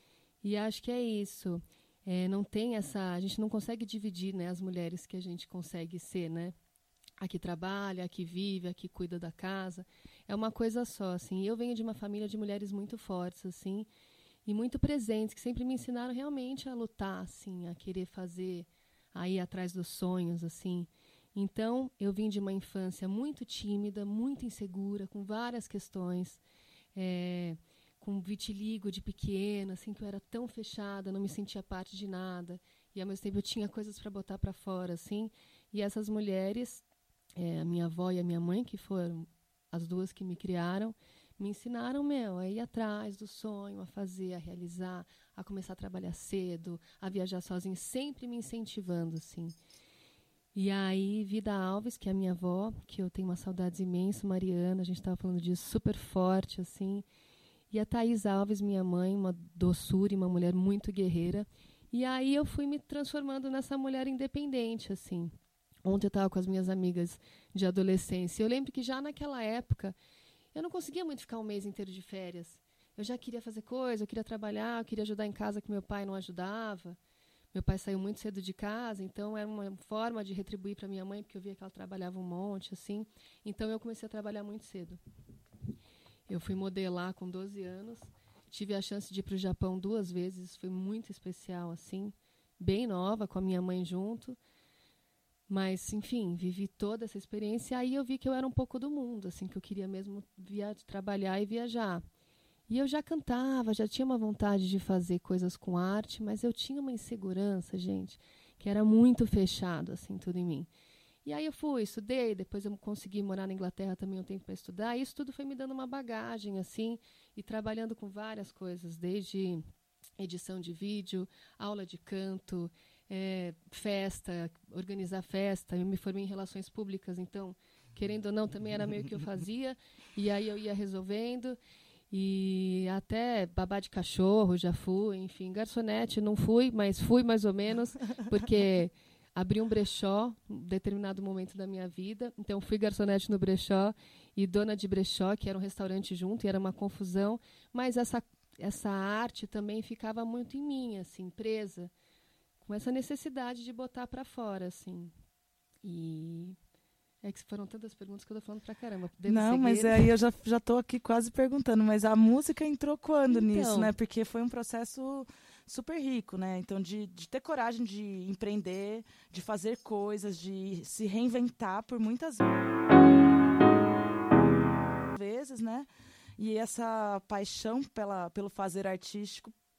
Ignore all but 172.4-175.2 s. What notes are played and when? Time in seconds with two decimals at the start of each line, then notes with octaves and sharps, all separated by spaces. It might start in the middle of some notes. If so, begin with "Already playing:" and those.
Already playing: A2 F#3 C4 E4
172.89 F#2 E3 G#3 C#4 F#4
173.60 A2 G#3 D#4 F#4
174.31 E2 C3 E3 G#3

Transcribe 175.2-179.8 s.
vezes, né? E essa paixão pela, pelo fazer artístico